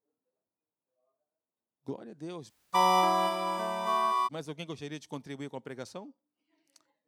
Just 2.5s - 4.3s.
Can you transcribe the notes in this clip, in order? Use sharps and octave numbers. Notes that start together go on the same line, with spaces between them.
F#3 B5 D6
E4
F#3
A3
F#4